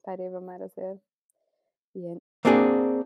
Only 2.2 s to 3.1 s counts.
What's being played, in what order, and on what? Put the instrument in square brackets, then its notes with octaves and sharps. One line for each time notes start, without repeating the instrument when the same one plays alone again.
[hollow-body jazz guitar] A#3 C4 D4 F#4 G#4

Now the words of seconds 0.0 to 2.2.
pár éve már azért ilyen